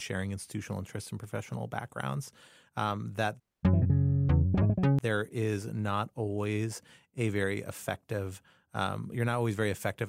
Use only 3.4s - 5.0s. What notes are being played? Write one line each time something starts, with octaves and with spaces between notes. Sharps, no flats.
F#2 F#3
E3
B2
C#3
E2
F#2
F#3
F#2
G#2 E3
G#3
F#3
C#3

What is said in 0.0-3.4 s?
sharing institutional interests and professional backgrounds, um, that